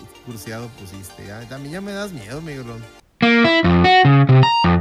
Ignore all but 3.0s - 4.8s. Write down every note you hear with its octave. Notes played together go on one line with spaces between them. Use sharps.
A#3
E4
F2
F#4
C#3
C3
A#5
F2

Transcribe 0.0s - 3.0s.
cursiado pusiste. Ya, a mí ya me das miedo, Miguelón.